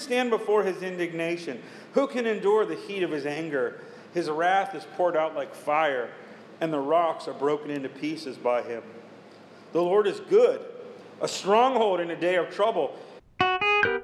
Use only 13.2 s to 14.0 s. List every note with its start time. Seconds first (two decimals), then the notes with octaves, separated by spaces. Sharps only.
13.41 F#4
13.61 G#4
13.83 B3 G4 A#4 F#6 G6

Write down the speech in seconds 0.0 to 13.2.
stand before his indignation? Who can endure the heat of his anger? His wrath is poured out like fire, and the rocks are broken into pieces by him. The Lord is good a stronghold in a day of trouble.